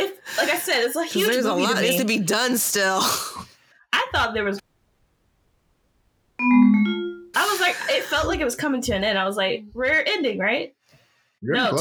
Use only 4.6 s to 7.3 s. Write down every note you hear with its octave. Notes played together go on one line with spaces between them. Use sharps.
B3
G#3
G#3
A3
F4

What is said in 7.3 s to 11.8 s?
I was like, it felt like it was coming to an end. I was like, we're ending, right? You're no, close.